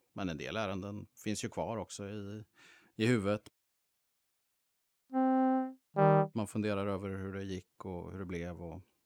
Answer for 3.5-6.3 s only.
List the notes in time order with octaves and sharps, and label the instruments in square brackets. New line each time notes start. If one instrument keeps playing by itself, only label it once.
[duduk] C4
[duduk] D#3 [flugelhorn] G3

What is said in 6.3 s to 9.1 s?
Man funderar över hur det gick och hur det blev och